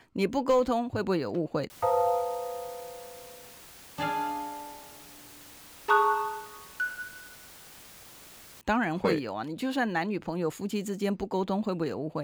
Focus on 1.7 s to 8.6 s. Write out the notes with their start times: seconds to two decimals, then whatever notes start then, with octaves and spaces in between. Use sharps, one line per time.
1.82 B4 C5 F5 A5 A#5 D#6
3.98 D4 G#4 D5 F5
5.88 G#4 A5 A#5 C#6 D#6 F#6
6.80 F#6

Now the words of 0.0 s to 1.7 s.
你不沟通会不会有误会？